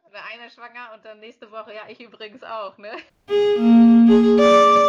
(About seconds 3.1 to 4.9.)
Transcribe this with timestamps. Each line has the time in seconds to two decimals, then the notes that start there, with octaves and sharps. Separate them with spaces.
3.30 G#4
3.60 A#3
4.07 G#4
4.39 D5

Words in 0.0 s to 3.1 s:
Der eine schwanger und dann nächste Woche, ja, ich übrigens auch, ne?